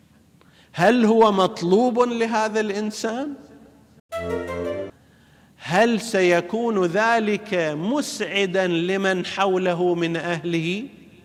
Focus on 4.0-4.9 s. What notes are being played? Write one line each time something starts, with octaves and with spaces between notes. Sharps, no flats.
F2 E5
A#4
F2
C5
G2 D5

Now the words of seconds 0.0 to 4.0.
هل هو مطلوب لهذا الإنسان؟